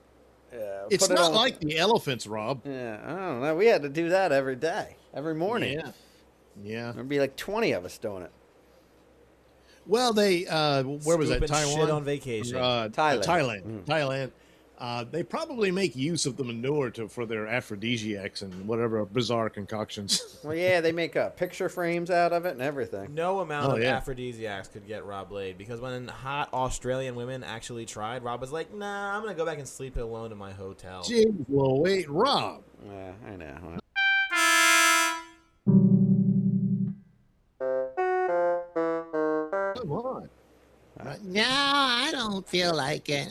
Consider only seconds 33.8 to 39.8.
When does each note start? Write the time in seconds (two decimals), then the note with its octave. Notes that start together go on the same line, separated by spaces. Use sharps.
33.96 G5
34.33 E4 F4
35.67 B2 D#3 F#3 G3
37.60 C3
37.97 F#4
38.28 F3
38.76 E3
39.13 D#3
39.52 G3